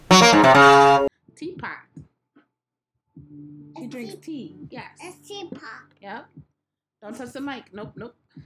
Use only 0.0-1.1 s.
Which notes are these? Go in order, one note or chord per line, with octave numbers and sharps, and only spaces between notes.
F#3
A#3
G#2
C3
C#3